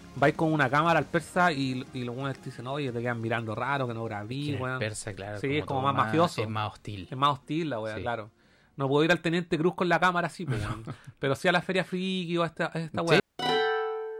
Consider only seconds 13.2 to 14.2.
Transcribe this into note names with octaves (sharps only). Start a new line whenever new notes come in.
A4 F#5 G5 B5